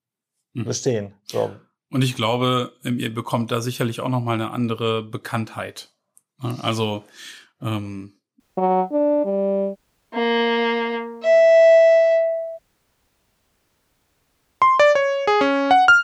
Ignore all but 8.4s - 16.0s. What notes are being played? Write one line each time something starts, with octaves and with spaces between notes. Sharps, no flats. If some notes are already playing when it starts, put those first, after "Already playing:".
F#3
D4
G3
A#3
E5
C6
D5
C#5
G#4
C#4
F#5
F6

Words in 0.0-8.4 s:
Mhm. bestehen. So. Und ich glaube, ähm, ihr bekommt da sicherlich auch nochmal eine andere Bekanntheit. Ja, Also, ähm,